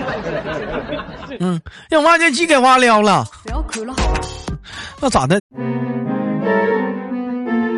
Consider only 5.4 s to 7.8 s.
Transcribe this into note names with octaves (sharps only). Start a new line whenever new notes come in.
C3 A#3 B3
D#3 G#3 C4
G3 G#3 E4 A4 A#4 C#5
B3 C4
B3
A#3 F4 A4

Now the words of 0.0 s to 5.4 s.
嗯，让挖掘机给挖撩了。不要哭了好吧？那咋的？